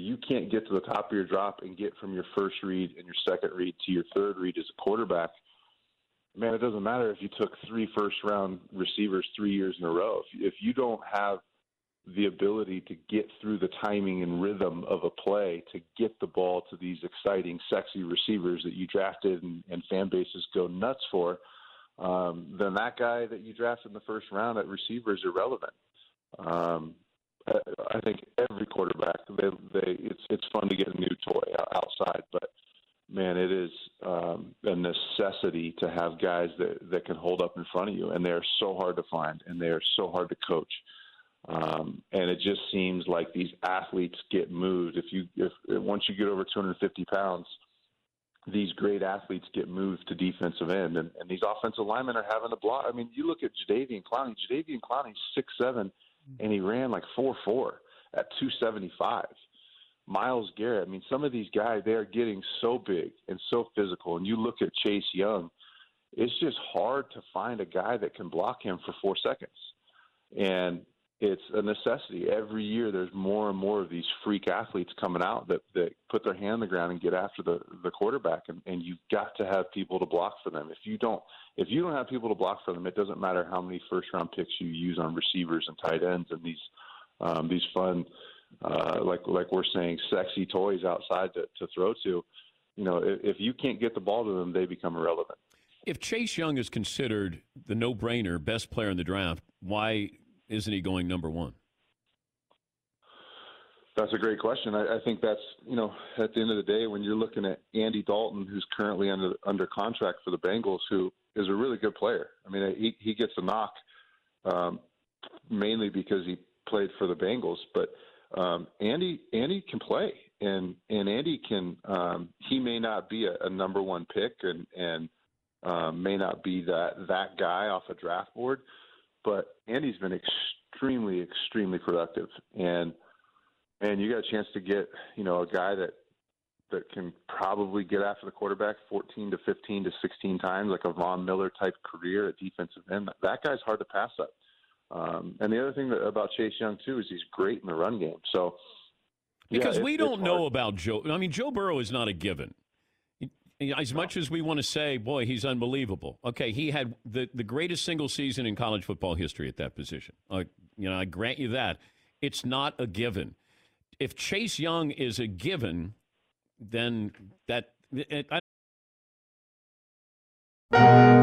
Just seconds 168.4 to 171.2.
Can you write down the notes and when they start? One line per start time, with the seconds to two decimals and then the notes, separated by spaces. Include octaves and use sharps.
170.73 B2 G#3 A#4 F#5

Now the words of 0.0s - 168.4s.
you can't get to the top of your drop and get from your first read and your second read to your third read as a quarterback, man, it doesn't matter if you took three first round receivers three years in a row. If, if you don't have the ability to get through the timing and rhythm of a play to get the ball to these exciting, sexy receivers that you drafted and, and fan bases go nuts for, um, then that guy that you drafted in the first round at receiver is irrelevant. Um, I, think every quarterback they they it's it's fun to get a new toy outside, but man, it is um, a necessity to have guys that that can hold up in front of you, and they are so hard to find, and they are so hard to coach. Um, and it just seems like these athletes get moved. If you if once you get over 250 pounds, these great athletes get moved to defensive end, and, and these offensive linemen are having to block. I mean, you look at Jadeveon Clowney. Jadeveon Clowney's six seven, Mm-hmm. and he ran like four four at 275. Myles Garrett. I mean, some of these guys they are getting so big and so physical. And you look at Chase Young, it's just hard to find a guy that can block him for four seconds. And it's a necessity. Every year, there's more and more of these freak athletes coming out that that put their hand on the ground and get after the the quarterback, and, and you've got to have people to block for them. If you don't, if you don't have people to block for them, it doesn't matter how many first round picks you use on receivers and tight ends and these um, these fun, uh, like like we're saying, sexy toys outside to, to throw to. You know, if, if you can't get the ball to them, they become irrelevant. If Chase Young is considered the no brainer best player in the draft, why isn't he going number one? That's a great question. I, I think that's you know at the end of the day when you're looking at Andy Dalton, who's currently under under contract for the Bengals, who is a really good player. I mean, he he gets a knock. Um, mainly because he played for the Bengals. But um, Andy Andy can play, and and Andy can. Um, he may not be a, a number one pick, and and um, may not be that that guy off a draft board, but Andy's been extremely extremely productive, and and you got a chance to get you know a guy that that can probably get after the quarterback 14 to 15 to 16 times, like a Von Miller type career at defensive end. That guy's hard to pass up. Um, and the other thing that, about Chase Young too is he's great in the run game. So because yeah, we don't know about Joe. I mean, Joe Burrow is not a given. As much as we want to say, boy, he's unbelievable. Okay, he had the, the greatest single season in college football history at that position. Uh, you know, I grant you that. It's not a given. If Chase Young is a given, then that I